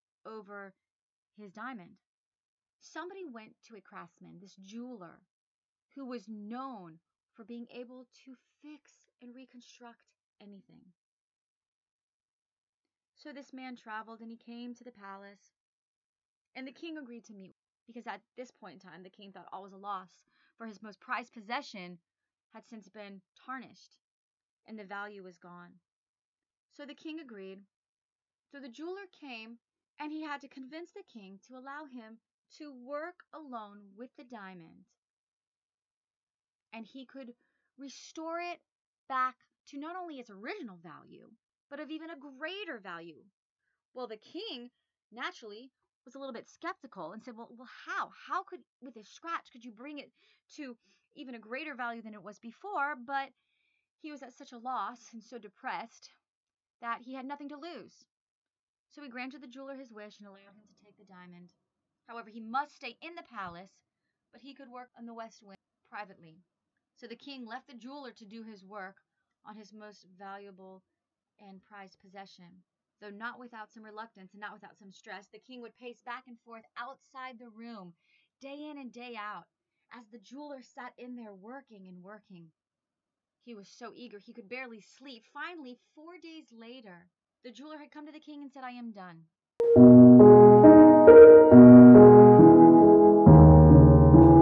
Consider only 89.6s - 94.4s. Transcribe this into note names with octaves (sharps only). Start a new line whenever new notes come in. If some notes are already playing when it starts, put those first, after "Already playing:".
Already playing: A#4
B2
G#3
D#4
A#4
B2
G#3
E3
G#3
D#2
C#3
E3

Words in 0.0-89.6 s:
over his diamond. Somebody went to a craftsman, this jeweler, who was known for being able to fix and reconstruct anything. So this man traveled and he came to the palace, and the king agreed to meet because at this point in time the king thought all was a loss, for his most prized possession had since been tarnished, and the value was gone. So the king agreed. So the jeweler came, and he had to convince the king to allow him to work alone with the diamond. And he could restore it back to not only its original value, but of even a greater value. Well, the king naturally was a little bit skeptical and said, "Well, well, how? How could with a scratch could you bring it to even a greater value than it was before?" But he was at such a loss and so depressed that he had nothing to lose. So he granted the jeweler his wish and allowed him to take the diamond. However, he must stay in the palace, but he could work on the west wing privately. So the king left the jeweler to do his work on his most valuable and prized possession. Though not without some reluctance and not without some stress, the king would pace back and forth outside the room, day in and day out, as the jeweler sat in there working and working. He was so eager he could barely sleep. Finally, four days later, the jeweler had come to the king and said, I am done.